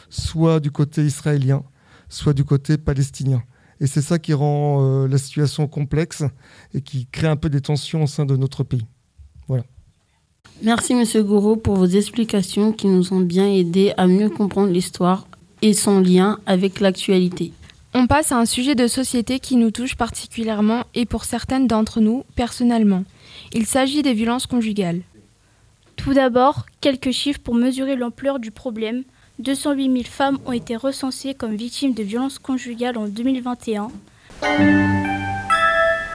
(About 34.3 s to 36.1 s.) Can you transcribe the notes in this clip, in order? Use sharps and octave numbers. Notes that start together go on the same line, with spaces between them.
D4 G#4 F#5 A#5 C6
G2 A5
G5
E5 G#6 A6